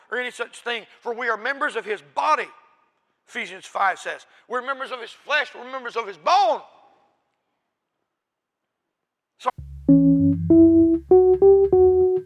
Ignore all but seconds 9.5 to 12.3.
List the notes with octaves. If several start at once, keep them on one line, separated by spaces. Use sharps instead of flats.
C#2
E3 C#4
F#2
C#2 E4
C#2
C#2 F#4
C#2 G4
E2 F#4